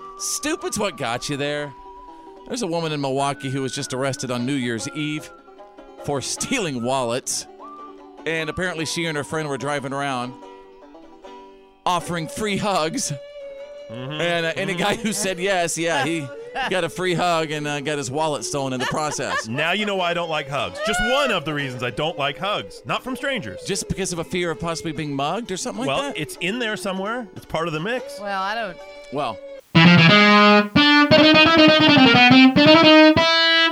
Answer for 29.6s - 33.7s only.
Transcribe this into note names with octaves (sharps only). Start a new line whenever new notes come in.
E3
F3
E3
G#3
D4
D#4
D4
D#4
D#4
E4
D#4
D#4
D#4
D4
C4
A#3
B3
C4
D4
D#4
E4
D#4
E4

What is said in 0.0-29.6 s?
Stupid's what got you there. There's a woman in Milwaukee who was just arrested on New Year's Eve for stealing wallets. And apparently she and her friend were driving around offering free hugs. And uh, any guy who said yes, yeah, he got a free hug and uh, got his wallet stolen in the process. Now you know why I don't like hugs. Just one of the reasons I don't like hugs. Not from strangers. Just because of a fear of possibly being mugged or something like well, that? Well, it's in there somewhere. It's part of the mix. Well, I don't. Well,